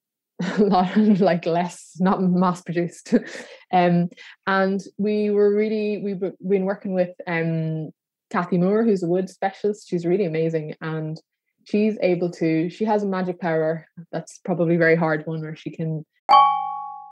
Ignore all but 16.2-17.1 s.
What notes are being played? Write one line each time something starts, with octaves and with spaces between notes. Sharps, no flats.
G5 G#5 C#6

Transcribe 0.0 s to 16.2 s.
not like less not mass produced. Um and we were really we've been working with um Cathy Moore who's a wood specialist. She's really amazing and she's able to she has a magic power that's probably very hard one where she can